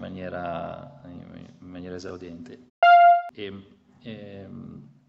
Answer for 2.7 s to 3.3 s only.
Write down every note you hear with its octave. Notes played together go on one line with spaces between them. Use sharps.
F5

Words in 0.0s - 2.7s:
maniera, in maniera esaudente.